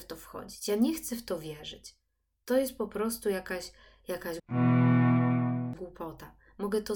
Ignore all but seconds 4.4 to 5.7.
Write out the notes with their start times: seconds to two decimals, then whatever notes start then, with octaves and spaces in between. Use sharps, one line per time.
4.50 B2 E3